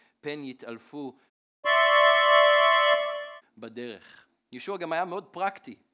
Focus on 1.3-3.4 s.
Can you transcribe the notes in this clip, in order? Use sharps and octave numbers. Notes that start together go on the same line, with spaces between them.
D5 E5 C6 C#6